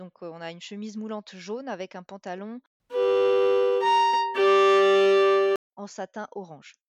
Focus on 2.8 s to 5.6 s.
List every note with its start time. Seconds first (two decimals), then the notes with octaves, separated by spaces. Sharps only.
2.92 G4 B4
3.83 A#5
4.36 G4 D5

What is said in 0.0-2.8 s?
Donc euh, on a une chemise moulante jaune avec un pantalon